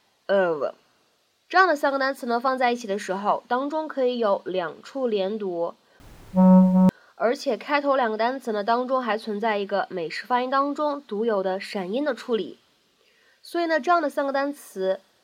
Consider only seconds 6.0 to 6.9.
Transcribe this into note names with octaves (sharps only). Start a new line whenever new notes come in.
F#3
F#3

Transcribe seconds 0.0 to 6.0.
of 这样的三个单词呢放在一起的时候，当中可以有两处连读，